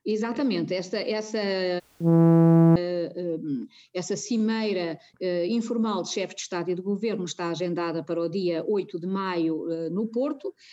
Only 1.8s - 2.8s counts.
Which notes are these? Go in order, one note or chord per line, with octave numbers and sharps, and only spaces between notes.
E3